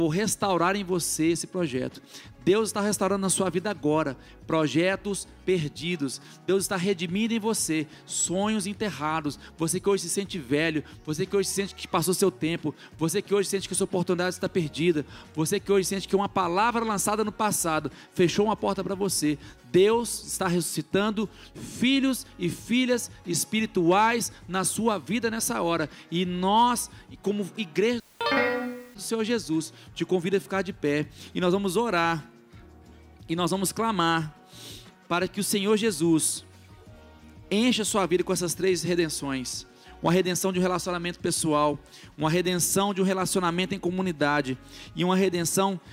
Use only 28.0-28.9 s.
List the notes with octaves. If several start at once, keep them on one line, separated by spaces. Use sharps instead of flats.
A#4
D5
C#4
B3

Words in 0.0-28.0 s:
eu vou restaurar em você esse projeto. Deus está restaurando na sua vida agora projetos perdidos. Deus está redimindo em você sonhos enterrados. Você que hoje se sente velho, você que hoje sente que passou seu tempo, você que hoje sente que sua oportunidade está perdida, você que hoje sente que uma palavra lançada no passado fechou uma porta para você. Deus está ressuscitando filhos e filhas espirituais na sua vida nessa hora. E nós, como igreja